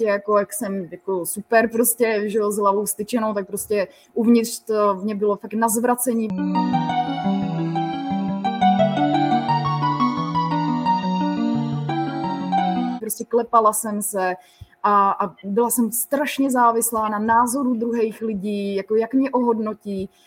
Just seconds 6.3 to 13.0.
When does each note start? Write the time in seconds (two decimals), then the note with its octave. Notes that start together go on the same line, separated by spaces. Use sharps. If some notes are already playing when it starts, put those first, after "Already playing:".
Already playing: F#3
6.38 D4
6.55 B3 A#5
6.72 E3 G5
6.89 E3 F#5
7.07 C#4
7.24 G3
7.42 E3
7.58 E4
7.75 E4 G5
7.93 C#4
8.11 G3
8.28 G3
8.44 A#3 G5
8.61 G3 F#5
8.79 D3 E5
8.97 D4 F#5
9.13 E4 G5
9.31 A#3 F#5
9.48 D3 A#5
9.65 D3 C#6
9.82 D4 B5
10.00 B3 C#6
10.17 E3 C#6
10.35 E3 B5
10.51 D4 A#5
10.68 B3
10.86 F#3 A#5
11.03 F#3
11.21 D4
11.37 A#3
11.55 D3
11.72 D3
11.89 E4 G5
12.07 C#4
12.24 F#3 A#5
12.41 F#3
12.52 G5
12.58 E4 F#5
12.76 B3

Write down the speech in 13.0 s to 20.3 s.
prostě klepala jsem se, a, a byla jsem strašně závislá na názoru druhých lidí, jako jak mě ohodnotí